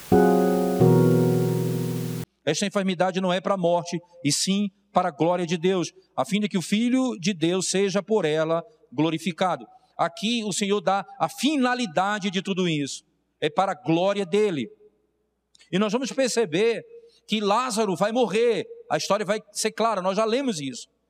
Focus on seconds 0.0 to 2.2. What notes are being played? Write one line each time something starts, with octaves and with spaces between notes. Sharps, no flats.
F#3 C4 F4 G#4 F#5
B2 E3 F#4 A#4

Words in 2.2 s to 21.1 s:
Esta enfermidade não é para a morte, e sim para a glória de Deus, a fim de que o Filho de Deus seja por ela glorificado. Aqui o Senhor dá a finalidade de tudo isso, é para a glória dele. E nós vamos perceber que Lázaro vai morrer, a história vai ser clara, nós já lemos isso.